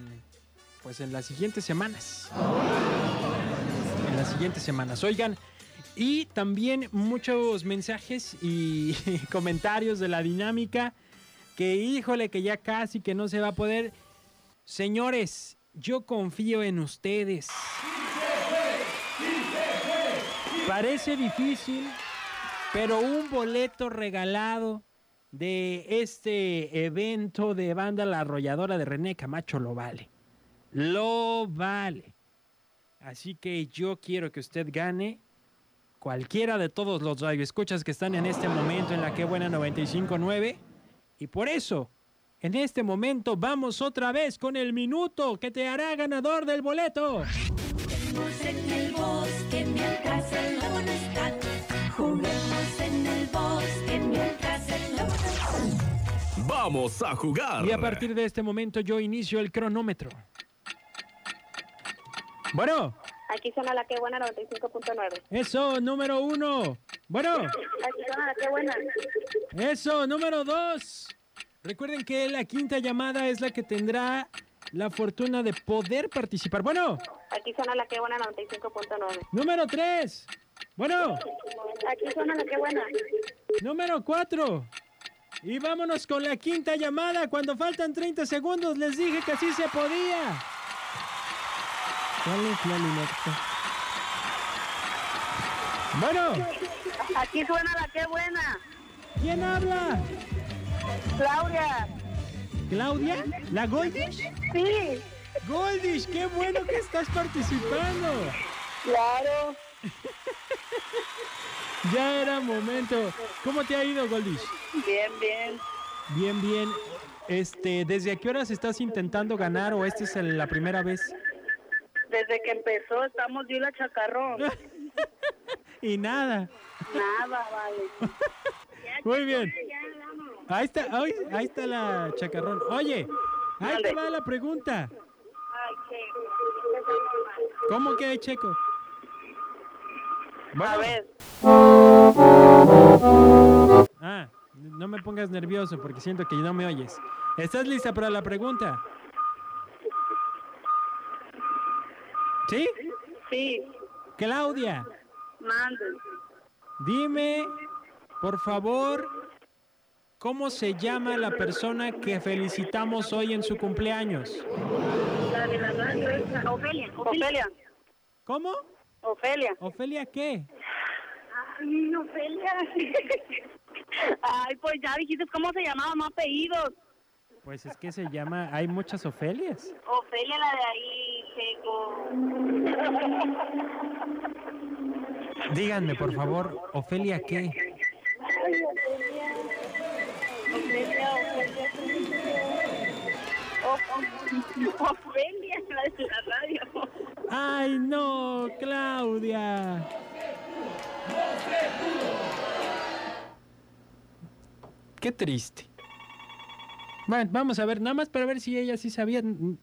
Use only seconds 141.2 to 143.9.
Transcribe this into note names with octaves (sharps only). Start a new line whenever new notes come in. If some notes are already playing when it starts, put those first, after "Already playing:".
A3 C4
C#3 F#3 C#4 D4
G#2 D#3 E3 F#3 G3
D#2 B3
G#2 B2 B3 G4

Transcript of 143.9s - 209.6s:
Ah, no me pongas nervioso porque siento que no me oyes. ¿Estás lista para la pregunta? ¿Sí? Sí, Claudia, mande. dime, por favor, ¿cómo se llama la persona que felicitamos hoy en su cumpleaños? La de la radio. Ofelia. Ofelia. ¿Cómo? Ofelia. ¿Ofelia qué? Ofelia. Ay, pues ya dijiste cómo se llamaba, más apellidos. Pues es que se llama, hay muchas Ofelias. Ofelia, la de ahí, Checo. Díganme, por favor, ¿Ofelia qué? Ofelia, Ofelia. Ofelia, la de la radio. ¡Ay, no, Claudia! Qué triste. Bueno, vamos a ver, nada más para ver si ella sí sabía.